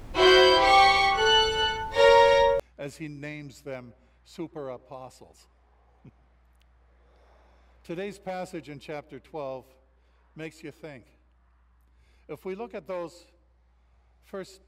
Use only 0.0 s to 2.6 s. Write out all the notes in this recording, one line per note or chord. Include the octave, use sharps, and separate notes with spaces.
E4 F#4 C5 G6
G4 C#6
A4 F#6
A#4 C#5 A#6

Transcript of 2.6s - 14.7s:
as he names them super apostles. Today's passage in chapter 12 makes you think. If we look at those first